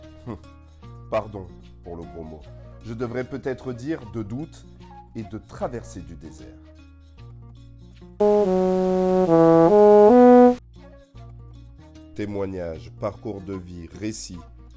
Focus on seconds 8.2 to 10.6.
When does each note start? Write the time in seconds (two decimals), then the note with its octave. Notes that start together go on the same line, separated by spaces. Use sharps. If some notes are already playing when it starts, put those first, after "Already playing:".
Already playing: G#3
8.45 F#3
9.27 E3
9.69 G#3
10.10 B3